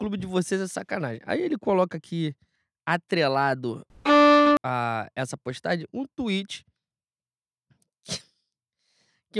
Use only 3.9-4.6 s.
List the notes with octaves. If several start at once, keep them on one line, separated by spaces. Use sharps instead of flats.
D4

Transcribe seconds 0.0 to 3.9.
clube de vocês é sacanagem. Aí ele coloca aqui, atrelado